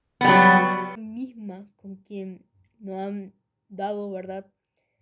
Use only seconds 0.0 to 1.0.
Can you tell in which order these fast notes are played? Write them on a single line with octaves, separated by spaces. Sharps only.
B3 G3 F#3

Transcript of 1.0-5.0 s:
misma con quien nos han dado, ¿verdad?